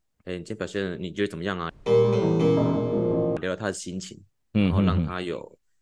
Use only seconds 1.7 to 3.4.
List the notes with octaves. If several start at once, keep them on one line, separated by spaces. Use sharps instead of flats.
A#2 G3
G3
A2
E2
A#2 C#3
E1
E1
F3
A1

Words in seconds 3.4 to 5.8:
聊聊他的心情，然后让他有，